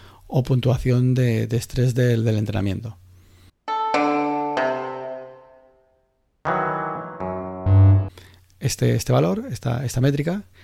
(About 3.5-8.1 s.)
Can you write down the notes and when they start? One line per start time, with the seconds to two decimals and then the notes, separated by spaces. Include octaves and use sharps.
3.68 A4
3.94 D3
4.57 C3
6.45 D#3 E3 F#3
7.20 F#2
7.66 G2